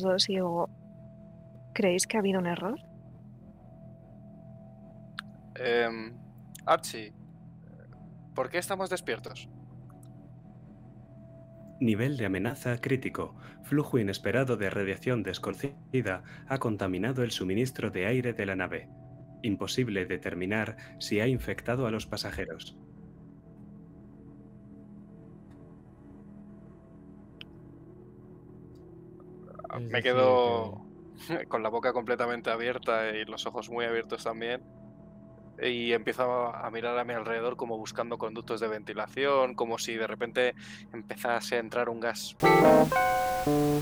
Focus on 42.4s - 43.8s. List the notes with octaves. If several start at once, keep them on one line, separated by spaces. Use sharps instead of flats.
D#3 F3 G4 A4 B6 C#7
D#3 A3 B3 C4 D#4
C5 F#5
D3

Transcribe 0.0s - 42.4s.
dos y digo, ¿creéis que ha habido un error? Archie, ¿por qué estamos despiertos? Nivel de amenaza crítico. Flujo inesperado de radiación desconocida ha contaminado el suministro de aire de la nave. Imposible determinar si ha infectado a los pasajeros. Es Me quedo con la boca completamente abierta y los ojos muy abiertos también. Y empiezo a mirar a mi alrededor como buscando conductos de ventilación, como si de repente empezase a entrar un gas